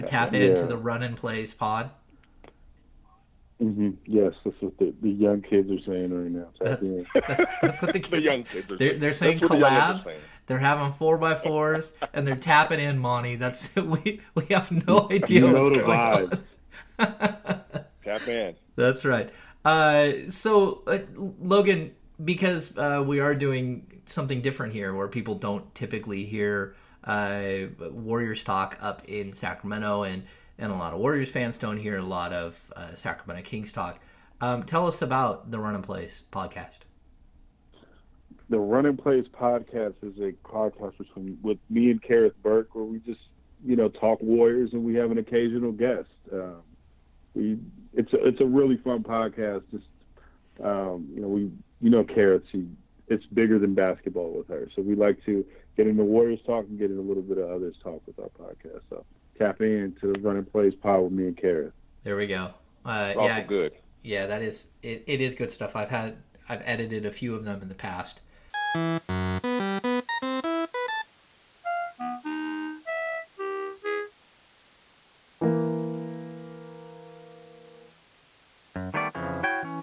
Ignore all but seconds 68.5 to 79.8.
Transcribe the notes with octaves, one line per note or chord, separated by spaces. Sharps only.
G#5
E3
F#2
B3
G3
B3
A#5
C4
E4
B4
A5
F5
B3
D#4
E5
G4
G#4
E3 A#3
F#2
D#3 G3 A3 B3 G4 D5
F2 C#3 E3 F3
E4 F#4 C#5 G5
E3 C#4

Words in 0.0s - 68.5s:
tap Yeah. into the Runnin' Plays pod. Mm-hmm. Yes, that's what the, the young kids are saying right now. Tap That's in. that's, that's what the kids. The young kids are They're, they're saying That's what the collab. saying. They're having four by fours and they're tapping in Monte. That's we we have no idea You know what's going vibe. on. Tap in. That's right. Uh, so, uh, Logan, because uh, we are doing something different here where people don't typically hear uh, Warriors talk up in Sacramento, and, and a lot of Warriors fans don't hear a lot of uh, Sacramento Kings talk. Um, tell us about the Runnin' Plays podcast. the Runnin' Plays podcast is a podcast between with me and Kerith Burke, where we just you know talk Warriors and we have an occasional guest. Um, we it's a, it's a really fun podcast. Just um, you know we you know Kerith, she it's bigger than basketball with her, so we like to get the Warriors talk and get in a little bit of others talk with our podcast. So tap in to the Running and Plays pod with me and Kerith. There we go. Uh, yeah, good. yeah, that is it, it is good stuff. I've had I've edited a few of them in the past,